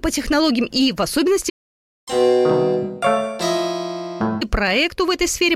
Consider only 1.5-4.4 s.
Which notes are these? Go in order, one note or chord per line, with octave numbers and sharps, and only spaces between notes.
B2 C4 C6
C2 D#3
A3 C#5 F5 D6
F3 E4 D#5
A2